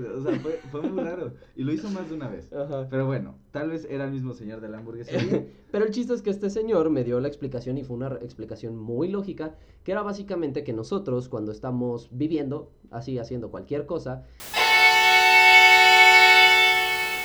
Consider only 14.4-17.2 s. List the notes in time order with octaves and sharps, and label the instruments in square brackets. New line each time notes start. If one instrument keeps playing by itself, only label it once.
[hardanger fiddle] F#4 A4